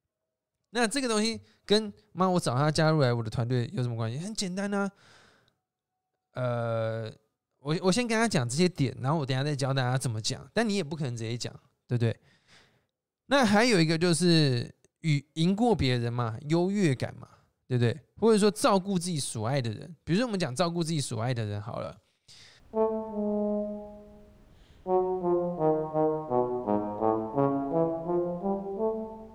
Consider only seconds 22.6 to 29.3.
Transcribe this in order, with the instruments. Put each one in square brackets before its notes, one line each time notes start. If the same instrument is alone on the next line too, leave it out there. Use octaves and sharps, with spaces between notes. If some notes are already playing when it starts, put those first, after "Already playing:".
[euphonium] A3
G#3
F#3
F3
D#3
D#3
B2
G#2
A2
C#3
E3
F3
G3
A3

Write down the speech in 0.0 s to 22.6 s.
那这个东西跟妈我找她加入来我的团队有什么关系？很简单啊。呃，我我先跟他讲这些点，然后我等下再教大家怎么讲。但你也不可能直接讲，对不对？那还有一个就是与赢过别人嘛，优越感嘛。对不对？或者说照顾自己所爱的人，比如说我们讲照顾自己所爱的人好了。